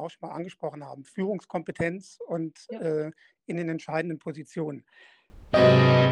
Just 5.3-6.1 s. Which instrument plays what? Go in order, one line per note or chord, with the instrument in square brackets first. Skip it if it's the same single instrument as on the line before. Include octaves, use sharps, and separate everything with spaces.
[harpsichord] C3 F#3 [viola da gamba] G#3 C4 [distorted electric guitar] G4 B4 [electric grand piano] D#5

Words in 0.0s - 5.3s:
auch schon mal angesprochen haben, Führungskompetenz und ja. Äh, in den entscheidenden Positionen.